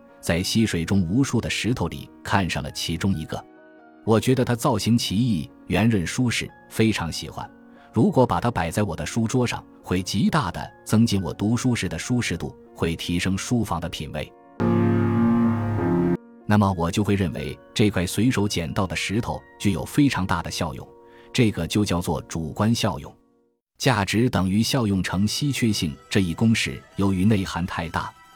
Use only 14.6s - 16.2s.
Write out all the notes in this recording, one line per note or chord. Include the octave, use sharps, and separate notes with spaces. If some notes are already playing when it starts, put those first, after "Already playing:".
Already playing: G#2 C#3 F3 A#3
A#2
G#2
F2 C#3 F3 C4 D#4